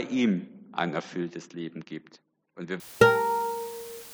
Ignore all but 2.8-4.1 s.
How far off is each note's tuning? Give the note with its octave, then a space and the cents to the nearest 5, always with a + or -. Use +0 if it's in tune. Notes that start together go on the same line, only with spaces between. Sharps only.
A#4 -5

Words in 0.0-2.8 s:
ihm ein erfülltes Leben gibt. Und wir